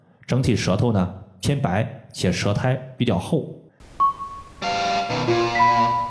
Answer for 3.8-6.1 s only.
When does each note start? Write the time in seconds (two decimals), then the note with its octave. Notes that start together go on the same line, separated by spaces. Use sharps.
4.00 C#6
4.62 G3 F5
5.10 B2 D#3
5.28 A#2 F4
5.55 B5 B6